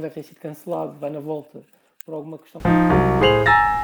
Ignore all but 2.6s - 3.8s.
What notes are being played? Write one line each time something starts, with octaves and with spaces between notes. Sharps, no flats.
F3 D#4
C2 F#3
A2 G#4 C5 C7 F7 F#7
G#5 A#5 E6 A6 A#6